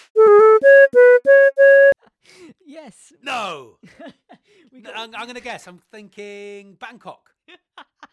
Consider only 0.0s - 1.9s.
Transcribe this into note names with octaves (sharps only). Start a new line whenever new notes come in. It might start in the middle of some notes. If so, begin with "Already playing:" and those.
A4
G#4
A4
C#5
B4
C#5
C#5